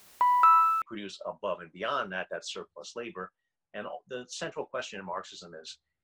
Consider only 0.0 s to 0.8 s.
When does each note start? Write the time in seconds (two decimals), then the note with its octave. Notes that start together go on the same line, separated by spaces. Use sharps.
0.21 B5
0.43 E6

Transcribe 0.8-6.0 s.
produce above and beyond that, that surplus labor. And the central question in Marxism is,